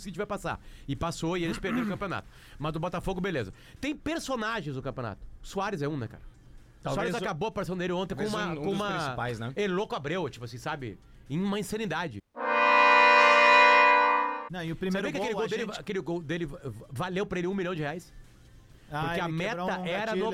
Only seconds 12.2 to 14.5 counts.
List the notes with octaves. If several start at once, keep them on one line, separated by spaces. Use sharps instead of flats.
A#3 C4 D4 B4 C5